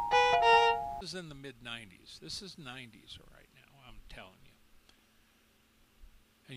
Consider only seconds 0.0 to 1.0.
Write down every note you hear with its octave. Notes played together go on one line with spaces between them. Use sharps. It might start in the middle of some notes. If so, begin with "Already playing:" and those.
Already playing: G#5 A#5
B4 G#5
F5
A#4
G#5